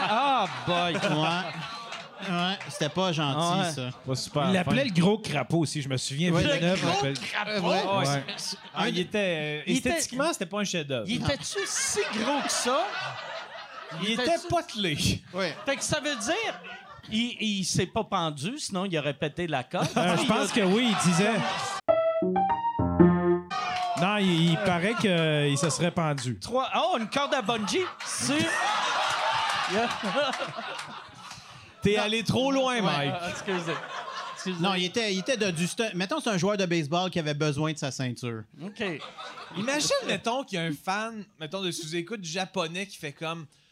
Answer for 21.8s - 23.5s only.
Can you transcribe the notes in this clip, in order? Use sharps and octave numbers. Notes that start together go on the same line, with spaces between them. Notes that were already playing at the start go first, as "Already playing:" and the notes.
E5
F#3
G5
A#5
F2
F3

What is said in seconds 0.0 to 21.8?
Ah, boy. Ouais. C'était pas gentil, Ouais. ça. Pas super. Il l'appelait le gros crapaud aussi, je me souviens. Ouais, Villeneuve Le gros crapaud? Ouais. Ah, ouais, Ouais. c'est- ah, il était. euh, Il était- esthétiquement, c'était pas un chef-d'œuvre. Il était-tu si gros que ça? Il était potelé. Fait que ça veut dire, il, il s'est pas pendu, sinon il aurait pété la corde. Euh, je pense a que oui, il disait.